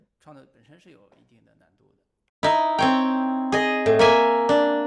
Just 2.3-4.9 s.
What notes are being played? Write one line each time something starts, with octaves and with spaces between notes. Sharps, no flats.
D#4 E4
C4 C#5 G5
G#4 D#5
A2
A#3 E5 G#5
D4